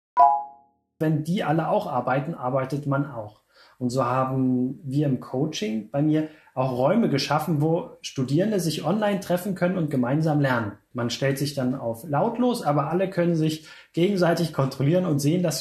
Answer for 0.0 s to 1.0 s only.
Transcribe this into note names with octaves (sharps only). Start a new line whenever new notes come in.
F5 G#5 B5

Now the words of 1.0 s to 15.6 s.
Wenn die alle auch arbeiten, arbeitet man auch. Und so haben wir im Coaching bei mir auch Räume geschaffen, wo Studierende sich online treffen können und gemeinsam lernen. Man stellt sich dann auf lautlos, aber alle können sich gegenseitig kontrollieren und sehen, dass